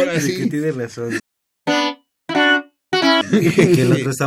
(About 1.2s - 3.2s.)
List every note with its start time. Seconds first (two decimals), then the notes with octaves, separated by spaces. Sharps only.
1.67 B3 D4
2.29 E4
2.35 D4 F#4
2.93 F#4
3.02 C#4 E4